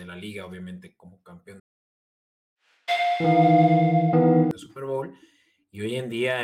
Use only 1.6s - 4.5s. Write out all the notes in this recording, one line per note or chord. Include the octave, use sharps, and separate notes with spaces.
F5
D#3 E3
D#3 E3 B3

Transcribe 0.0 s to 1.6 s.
la liga, obviamente como campeón